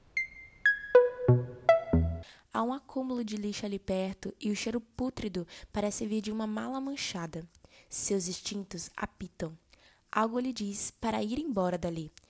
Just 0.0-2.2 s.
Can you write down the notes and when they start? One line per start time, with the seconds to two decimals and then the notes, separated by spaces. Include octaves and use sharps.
0.17 C7
0.66 G#6
0.95 B4
1.28 B2
1.69 E5
1.93 E2